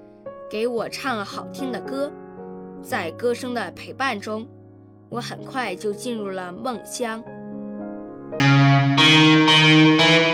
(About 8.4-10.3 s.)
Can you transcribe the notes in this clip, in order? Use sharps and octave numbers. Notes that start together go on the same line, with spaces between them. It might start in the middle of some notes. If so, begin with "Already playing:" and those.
Already playing: C#3
D#3
D#3
E3